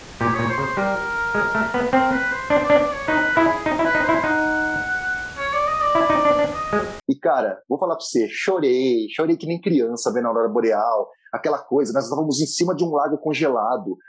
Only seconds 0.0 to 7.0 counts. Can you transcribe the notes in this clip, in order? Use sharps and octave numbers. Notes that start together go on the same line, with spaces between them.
A#2 G4
A#2 C#5
C5
C#3
C5
G3 A#4
G#3
A3
B3
C4 A#4
B4
C5
D4 C5
D4 D5
D5
C#5
D#4 B4
E4 G#4
D#4
E4
B4
D#4
C5
E4
D#4 F#5
C#5
D5
D#5
D5
E4
D#4
D4
D4
D#5
G#3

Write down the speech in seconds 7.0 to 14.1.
E cara, vou falar pra você, chorei, chorei que nem criança vendo a aurora boreal, aquela coisa, nós estávamos em cima de um lago congelado.